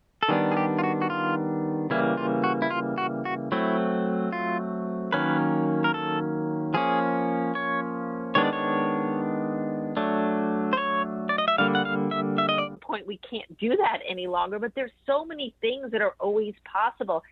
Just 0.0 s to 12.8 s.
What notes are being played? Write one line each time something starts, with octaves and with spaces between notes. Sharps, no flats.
A4
D#3 G3 B3 D4 G#4
G#4
G4
F4
F#4
F#4
F4
C#3 E3 G3 A#3 E4
F4
F#4
E4
F4
F#4
F#4
F#3 A3 C4 E4
F4
D#3 F#3 A#3 C#4 B4
A#4
A4
F3 A#3 C#4 G#4
C#5
D#3 G#3 B3 D4 C#5
D5
C#5
F#3 A3 D4
C5
C#5
D5
D#5
E5
D3 G3 A#3 F5
F#5
F5
E5
E5
D#5
D5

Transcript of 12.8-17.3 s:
point we can't do that any longer, but there's so many things that are always possible.